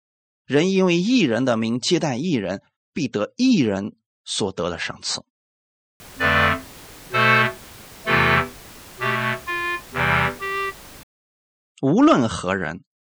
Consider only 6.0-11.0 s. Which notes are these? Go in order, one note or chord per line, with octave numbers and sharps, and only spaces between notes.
F2 D3 A3 B4 D5
B2 A3 A4 C5
E2 C3 E3 A3 F4 A4
B2 A3 G4
F4
E2 C3 E3 G3
G4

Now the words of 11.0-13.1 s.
无论何人，